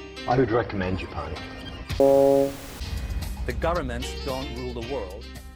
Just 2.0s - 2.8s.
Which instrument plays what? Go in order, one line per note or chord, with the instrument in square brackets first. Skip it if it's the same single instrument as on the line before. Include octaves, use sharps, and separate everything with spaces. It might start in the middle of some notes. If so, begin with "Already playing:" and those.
Already playing: [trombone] C#3